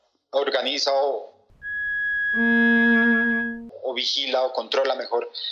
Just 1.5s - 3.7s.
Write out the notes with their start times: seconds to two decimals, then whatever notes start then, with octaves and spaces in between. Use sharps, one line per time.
1.64 G#6
2.37 A#3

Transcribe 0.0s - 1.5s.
organiza o